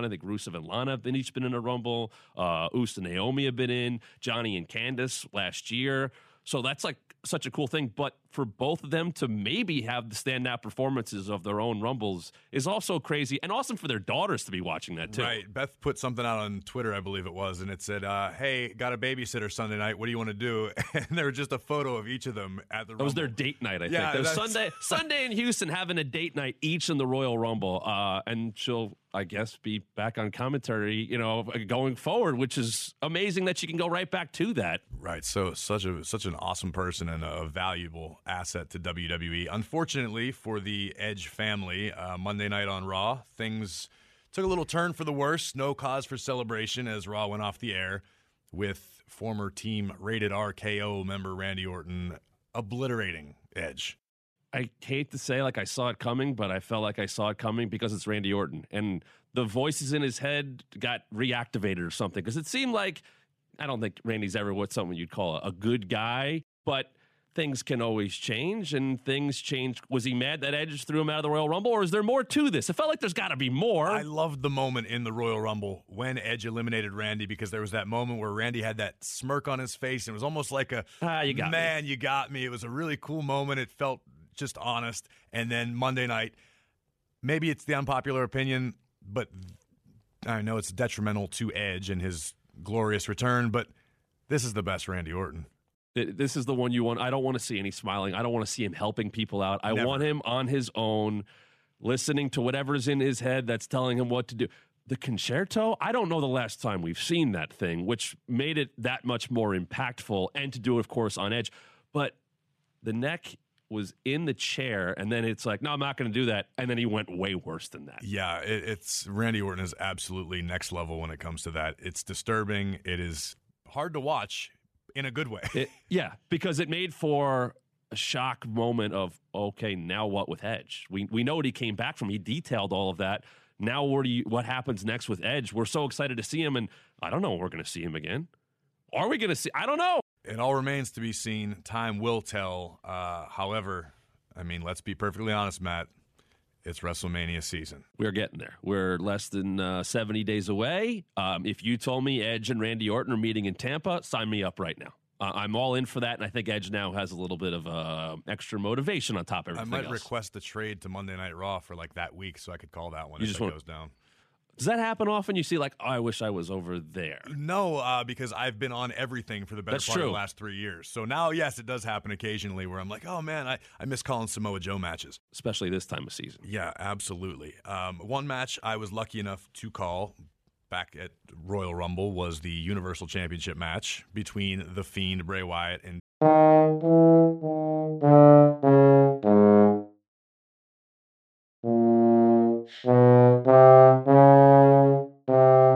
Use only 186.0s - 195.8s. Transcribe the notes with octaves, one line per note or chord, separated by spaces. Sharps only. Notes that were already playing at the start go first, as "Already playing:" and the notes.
D#3
E3
D#3
D3
C#3
G#2
A#2
B2
C3
C#3
C3